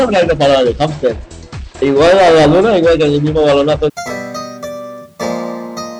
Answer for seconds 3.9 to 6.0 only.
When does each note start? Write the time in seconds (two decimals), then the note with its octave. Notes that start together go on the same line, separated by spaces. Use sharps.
3.97 F5
4.06 B2 G3 E5
4.35 D#5
4.63 D5
5.20 A#2 F3 G#3 D5
5.77 D#5